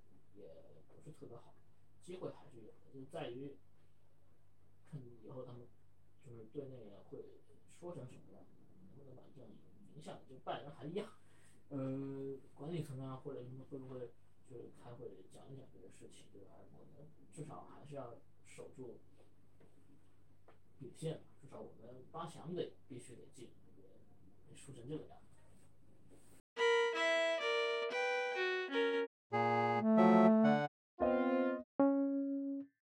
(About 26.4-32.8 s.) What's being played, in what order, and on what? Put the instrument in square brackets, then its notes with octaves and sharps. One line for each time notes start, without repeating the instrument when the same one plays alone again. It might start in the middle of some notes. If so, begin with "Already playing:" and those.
[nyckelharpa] A#4 B5
E4 E5
A#4 D5
B4 G5
F#4
C#4 A#4
[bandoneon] A#2 G#4
[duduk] A3
[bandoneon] F3 F#3 E5
D3 F#5
[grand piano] B3 D#5 [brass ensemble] C4 F4
[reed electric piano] C#4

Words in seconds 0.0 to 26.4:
也不是特别好，机会还是有的，就在于看以后他们就是队内会说成什么样，能不能把这样响，就拜仁还一样，呃，管理层啊或者什么会不会就是开会讲一讲这个事情，对吧？我们至少还是要守住底线，至少我们八强得必须得进，得输成这个样子，